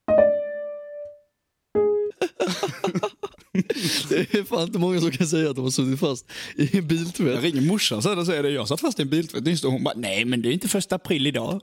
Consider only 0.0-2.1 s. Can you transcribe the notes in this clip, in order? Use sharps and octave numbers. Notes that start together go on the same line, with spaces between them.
D#5
D5
G#4